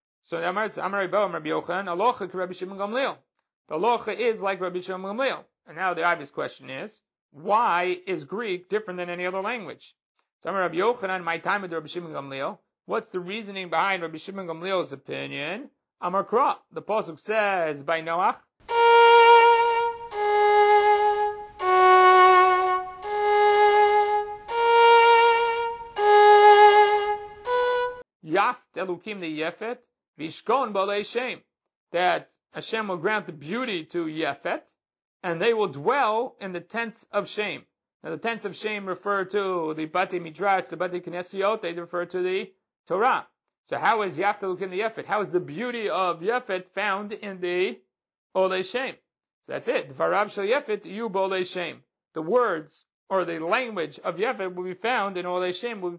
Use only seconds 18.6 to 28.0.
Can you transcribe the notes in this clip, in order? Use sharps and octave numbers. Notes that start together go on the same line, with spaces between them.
A#4
G#4
F#4
G#4
A#4
G#4
B4